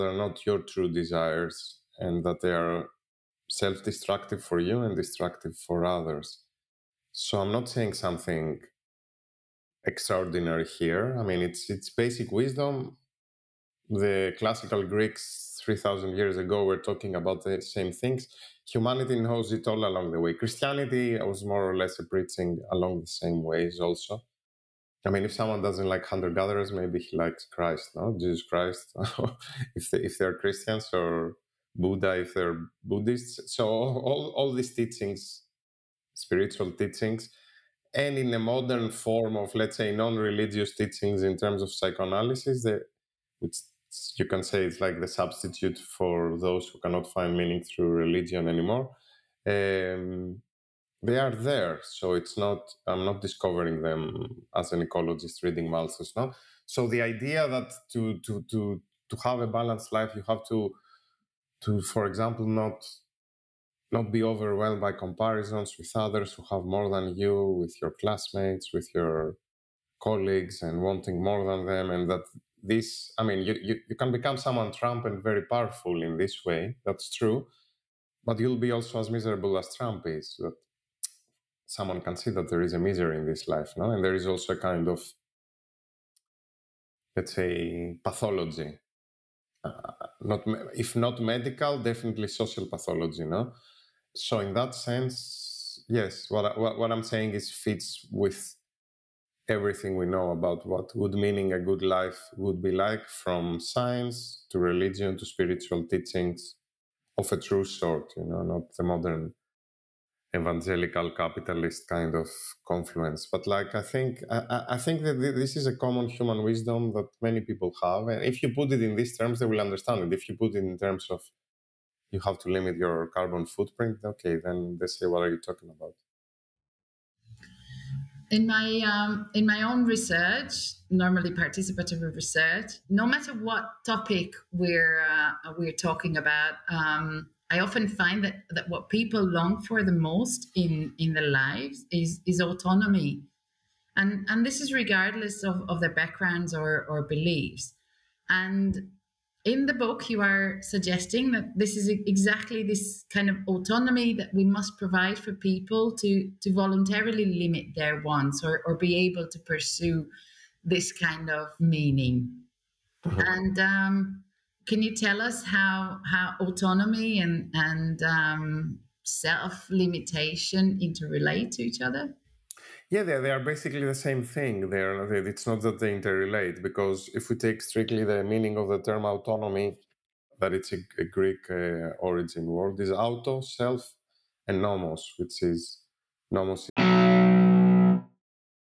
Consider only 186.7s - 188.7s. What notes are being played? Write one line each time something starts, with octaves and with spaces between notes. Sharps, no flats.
B2 F#3